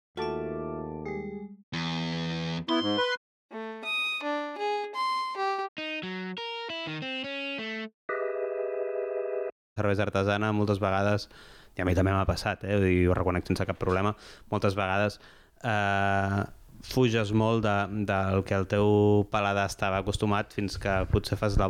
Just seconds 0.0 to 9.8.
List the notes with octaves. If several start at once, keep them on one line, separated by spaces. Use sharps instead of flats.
D#2 A3 F4 F#4 E5 A5 D6
G3 G#3 G4 G#4
E2
B3 E4 C6
G#2
B4
A3
D#6
D4
G#4
C6
G4
D#4
F#3
A#4
E4
D#3
C4
C#4
A3
G4 G#4 B4 D#5 E5